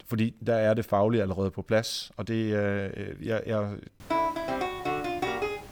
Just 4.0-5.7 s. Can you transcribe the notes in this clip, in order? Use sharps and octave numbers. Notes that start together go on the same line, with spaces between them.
D3 E4
E4
G3 C4
F#4
D3 F#4
F4
G3 A#3 F#4
G#4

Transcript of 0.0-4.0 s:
Fordi der er det faglige allerede på plads, og det, øh, jeg, jeg,